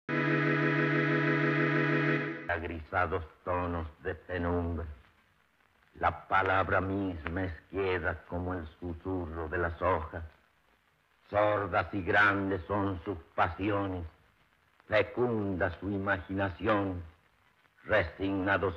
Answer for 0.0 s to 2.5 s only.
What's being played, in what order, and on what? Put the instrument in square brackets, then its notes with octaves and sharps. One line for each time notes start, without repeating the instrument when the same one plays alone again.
[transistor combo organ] D3 B3 D#4 E4 G#4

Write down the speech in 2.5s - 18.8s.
agrisados tonos de penumbra. La palabra misma es queda como el susurro de las hojas. Sordas y grandes son sus pasiones, fecunda su imaginación, resignados